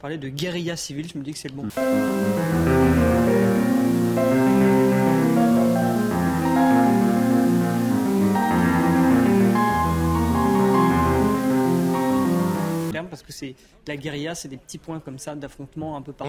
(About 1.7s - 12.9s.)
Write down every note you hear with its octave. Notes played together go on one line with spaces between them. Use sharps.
C4 C5 E5
G#2
G3
G#2
E3
E2
C3
E2
A#3 C5
A#2 C5
G3 A#4 C#5
A#2
C4
A#2
F3
A#2
C4 C5 E5
C3
G3
C3
G3
C3
E3
A#3
A#3 C#5 F5
A#2
C5 E5
F3
E5 G5
A#2
G#3
F2
E3
C4 A#5
C4 F5 G#5
A#2
G3
A#2
C4
A#2
F3
A#2
C4
G#2
G3
G#2
A#3 G5 A#5
F2
E3
F2
C4
A#2
G3
A#2
G#3 G#5 C6
E2
E3 G#5 C6
E2
A#3 A#5 C#6
C3 G#5 C6
G3
C3 A#5 C#6
F3 G#5 C6
E2
C3
G#3
C4
C3
F3
C3
C4 A#5 C#6
G2
F3
G2
E3